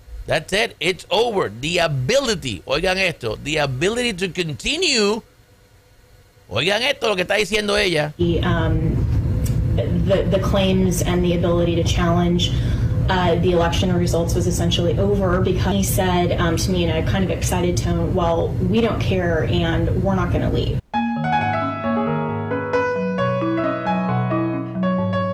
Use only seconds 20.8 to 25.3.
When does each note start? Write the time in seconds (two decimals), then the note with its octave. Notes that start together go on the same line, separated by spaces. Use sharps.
20.94 A#3 G#5
21.16 D#3
21.24 F#5
21.32 G#5
21.39 G#2 F#5
21.53 E5
21.62 C#4
21.84 A#3 C#5
21.96 G#4
22.07 D#3 A#4
22.29 G#2
22.51 C#4 B4
22.73 C#4 B4
22.96 F#3
23.18 B2 C#5
23.42 E4
23.57 E5
23.63 C#4 D#5
23.85 F#3 G#5
24.08 B2 F#5
24.30 E4 D#5
24.54 C#4
24.75 F#3
24.83 C#5
24.98 G#2
25.13 C#5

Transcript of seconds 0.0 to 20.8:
That's it. It's over. The ability, oigan esto, the ability to continue. Oigan esto, lo que está diciendo ella. the, um, claims and the ability to challenge uh, the election results was essentially over because he said um, to me in a kind of excited tone, Well, we don't care and we're not going to leave.